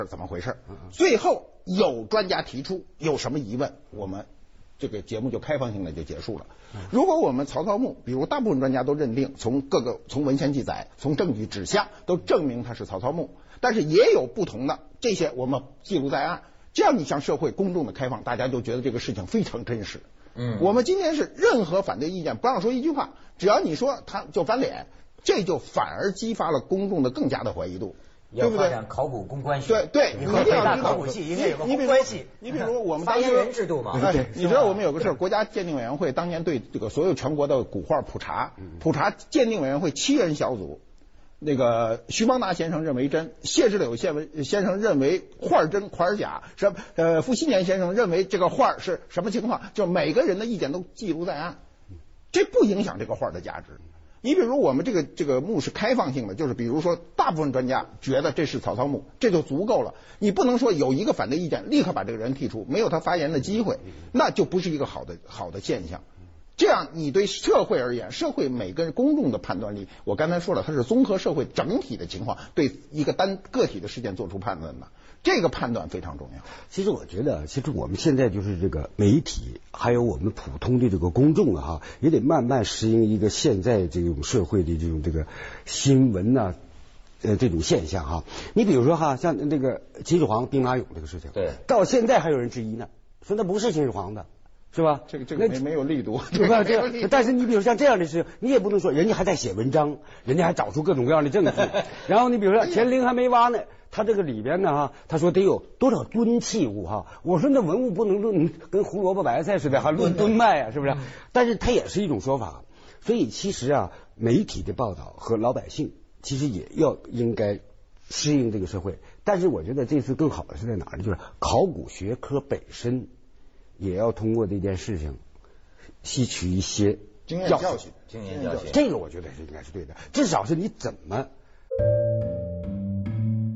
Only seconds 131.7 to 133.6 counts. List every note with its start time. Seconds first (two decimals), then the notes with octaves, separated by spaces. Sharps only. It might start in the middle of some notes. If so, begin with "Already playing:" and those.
Already playing: A#4 C5
131.78 A2 D5
132.21 F2
132.63 G2
133.06 A2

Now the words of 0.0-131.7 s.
怎么回事？最后有专家提出有什么疑问，我们这个节目就开放性的就结束了。如果我们曹操墓，比如大部分专家都认定，从各个从文献记载、从证据指向都证明它是曹操墓，但是也有不同的，这些我们记录在案。这样你向社会公众的开放，大家就觉得这个事情非常真实。嗯我们今天是任何反对意见不让说一句话，只要你说他就翻脸，这就反而激发了公众的更加的怀疑度，要对不对？考古公关系。对对，你一定要知道考古系一定有个你你比系。你比如 我们发当时言人制度嘛。哎，你知道我们有个事儿，国家鉴定委员会当年对这个所有全国的古画普查，普查鉴定委员会七人小组，那个徐邦达先生认为真，谢志柳先文先生认为画真款儿假，什么呃傅新年先生认为这个画是什么情况，就每个人的意见都记录在案，这不影响这个画的价值。你比如我们这个这个墓是开放性的，就是比如说大部分专家觉得这是曹操墓，这就足够了。你不能说有一个反对意见，立刻把这个人剔除，没有他发言的机会，那就不是一个好的好的现象。这样，你对社会而言，社会每个人公众的判断力，我刚才说了，它是综合社会整体的情况，对一个单个体的事件做出判断的，这个判断非常重要。其实我觉得，其实我们现在就是这个媒体，还有我们普通的这个公众啊，哈，也得慢慢适应一个现在这种社会的这种这个新闻呐、呃，这种现象哈。你比如说哈，像那个秦始皇兵马俑这个事情，对到现在还有人质疑呢，说那不是秦始皇的，是吧？这个这个没没有力度， 对吧？这但是你比如像这样的事情，你也不能说人家还在写文章，人家还找出各种各样的证据。然后你比如说 乾陵还没挖呢，他这个里边呢哈，他说得有多少吨器物哈？我说那文物不能论跟胡萝卜白菜似的，还论吨卖啊，是不是？但是它也是一种说法。所以其实啊，媒体的报道和老百姓其实也要应该适应这个社会。但是我觉得这次更好的是在哪儿呢？就是考古学科本身也要通过这件事情吸取一些经验教教训，经验教训。这个我觉得是应该是对的，至少是你怎么